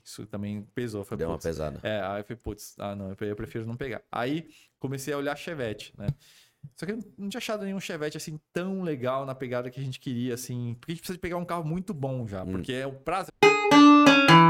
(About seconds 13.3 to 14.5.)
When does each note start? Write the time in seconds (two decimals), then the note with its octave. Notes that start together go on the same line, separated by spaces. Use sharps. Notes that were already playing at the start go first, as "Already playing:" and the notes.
13.43 G#4
13.71 D4
14.06 C#4
14.28 E3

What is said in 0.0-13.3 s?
Isso também pesou. Foi, Deu uma pesada. É, aí eu falei, putz, ah não, eu prefiro não pegar. Aí comecei a olhar Chevette, né? Só que eu não tinha achado nenhum Chevette assim tão legal na pegada que a gente queria, assim. Porque a gente precisa de pegar um carro muito bom já, porque é, o prazo